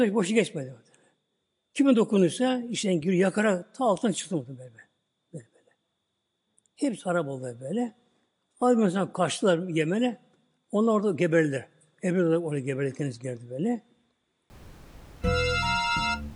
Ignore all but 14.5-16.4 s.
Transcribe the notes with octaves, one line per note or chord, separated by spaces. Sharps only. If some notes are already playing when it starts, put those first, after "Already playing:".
E1 F#3 B4 F5 E6
A#5
D2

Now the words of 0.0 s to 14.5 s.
taş boşu geçmedi. Böyle. Kime dokunursa işten giriyor yakarak ta alttan çıktı böyle. böyle. böyle. Hepsi harap oldu böyle. Az mesela kaçtılar Yemen'e. Onlar orada geberdiler. Ebru da oraya geberdi, geldi böyle.